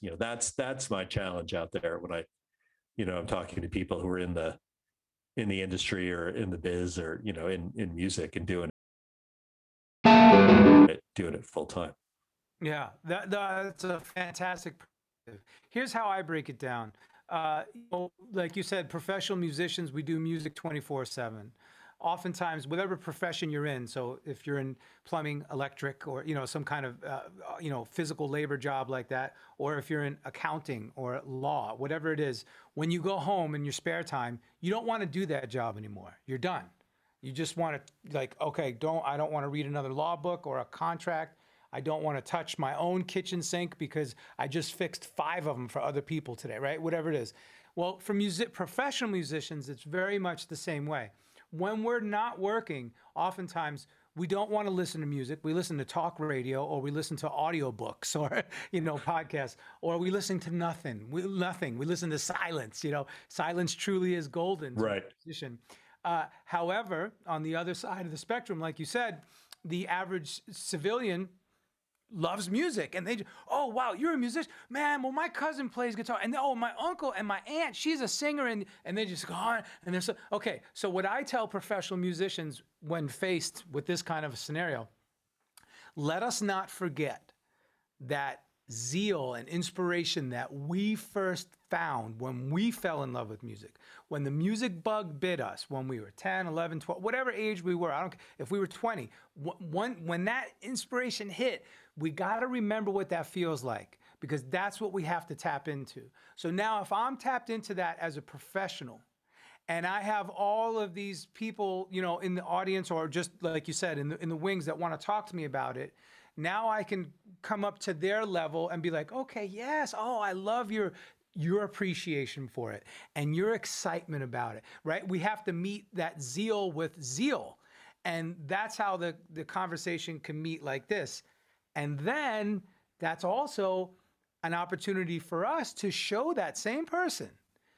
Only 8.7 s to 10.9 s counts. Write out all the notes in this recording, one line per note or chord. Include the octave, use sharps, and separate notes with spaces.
A#3 G#4 E5 A5
G3 G4 B4
G#3 F#4 B4 D#5
D3 D4 G#4